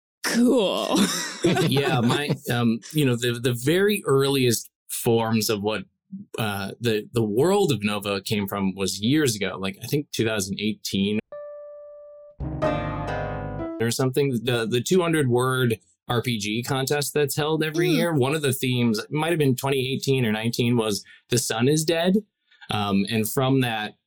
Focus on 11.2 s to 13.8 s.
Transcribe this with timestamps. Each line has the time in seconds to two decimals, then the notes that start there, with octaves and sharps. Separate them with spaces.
11.32 D5
12.40 C#2 C3 D#3
12.62 G#1 D#2 D3 F3 C4 D4 D5 D#5
13.07 G#3 B3 C4
13.59 E4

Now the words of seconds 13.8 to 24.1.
or something. The the 200 word RPG contest that's held every Mm. year. One of the themes might have been 2018 or 19 was the sun is dead, um, and from that.